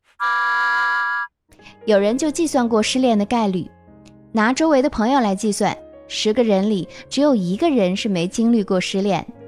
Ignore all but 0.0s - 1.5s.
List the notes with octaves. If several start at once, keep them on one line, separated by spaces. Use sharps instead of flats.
B5 D6 F6 G#6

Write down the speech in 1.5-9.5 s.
有人就计算过失恋的概率，拿周围的朋友来计算，十个人里只有一个人是没经历过失恋，